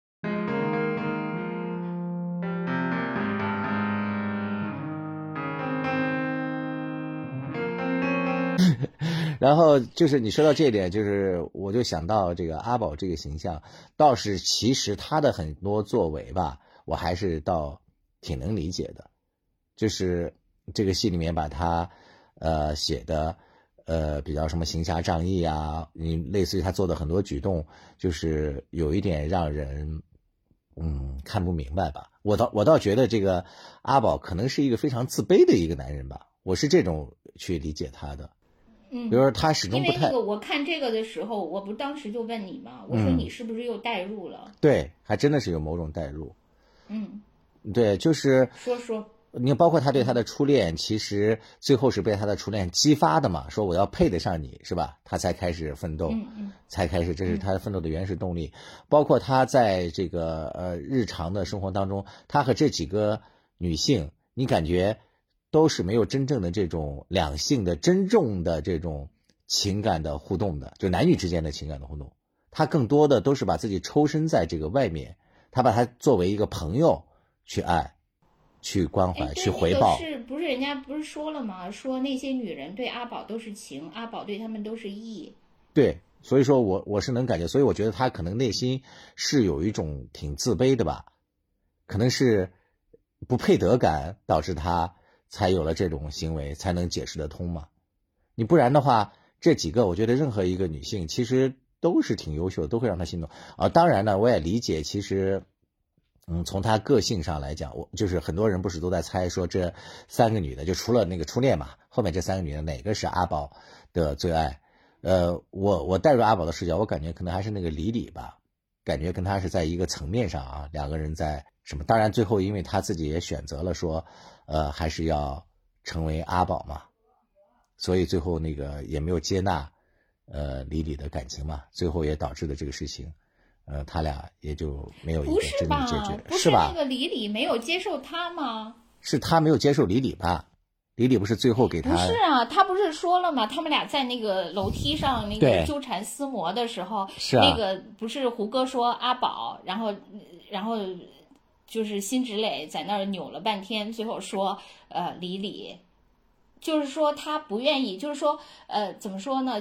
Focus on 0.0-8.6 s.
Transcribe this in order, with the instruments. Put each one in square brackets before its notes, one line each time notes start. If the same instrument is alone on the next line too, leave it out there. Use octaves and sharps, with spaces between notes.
[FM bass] F3 [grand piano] G#3
[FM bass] C#3 [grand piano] A#3
[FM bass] D#3
[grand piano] A#3
[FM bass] D#3 [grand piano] A#3
[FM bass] F3
[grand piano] G3
C3
A#2
[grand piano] G#2 [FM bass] G3
[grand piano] G2
G#2
[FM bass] D#3
C#3
D#3
[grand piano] C#3
C4
C4
[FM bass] A#2
C3
C#3
D#3
[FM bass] F3 [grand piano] A#3
[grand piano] C4
C#4
C4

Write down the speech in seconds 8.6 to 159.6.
然后就是你说到这一点，就是我就想到这个阿宝这个形象，倒是其实他的很多作为吧，我还是倒挺能理解的。就是这个戏里面把他呃写的呃比较什么行侠仗义啊，你类似于他做的很多举动，就是有一点让人嗯看不明白吧。我倒我倒觉得这个阿宝可能是一个非常自卑的一个男人吧，我是这种去理解他的。嗯比如说他始终不太因为那个我看这个的时候，我不当时就问你嘛，我说嗯你是不是又代入了？对，还真的是有某种代入。嗯，对，就是说说，你包括他对他的初恋，其实最后是被他的初恋激发的嘛，说我要配得上你，是吧？他才开始奋斗，嗯嗯才开始，这是他奋斗的原始动力。包括他在这个呃日常的生活当中，他和这几个女性，你感觉都是没有真正的这种两性的真正的这种情感的互动的，就男女之间的情感的互动。他更多的都是把自己抽身在这个外面，他把他作为一个朋友去爱、去关怀、哎，去回报。那个是不是人家不是说了吗？说那些女人对阿宝都是情，阿宝对他们都是义。对，所以说我我是能感觉，所以我觉得他可能内心是有一种挺自卑的吧，可能是不配得感导致他才有了这种行为，才能解释得通嘛。你不然的话，这几个我觉得任何一个女性其实都是挺优秀的，都会让他心动啊。当然呢，我也理解，其实。嗯，从她个性上来讲，我就是很多人不是都在猜说这三个女的，就除了那个初恋嘛，后面这三个女的哪个是阿宝的最爱？呃，我我带入阿宝的视角，我感觉可能还是那个李李吧，感觉跟他是在一个层面上啊，两个人在什么？当然最后因为他自己也选择了说，呃，还是要成为阿宝嘛，所以最后那个也没有接纳呃李李的感情嘛，最后也导致了这个事情，呃，他俩也就没有一不个真正是吧的结局，？不是吧那？个李李没有接受他吗？是他没有接受李李吧？李李不是最后给他不是啊，他不是说了吗？他们俩在那个楼梯上那个纠缠撕磨的时候，是啊那个不是胡歌说阿宝，然后然后就是辛芷蕾在那儿扭了半天，最后说呃李李，就是说他不愿意，就是说呃怎么说呢？